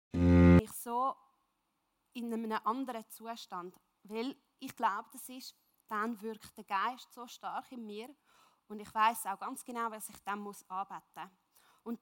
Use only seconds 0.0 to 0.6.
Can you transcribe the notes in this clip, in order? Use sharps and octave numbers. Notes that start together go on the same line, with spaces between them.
F2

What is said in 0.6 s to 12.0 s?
ich so in einem anderen Zustand, weil ich glaube, das ist, dann wirkt der Geist so stark in mir und ich weiß auch ganz genau, was ich dann muss muss. Und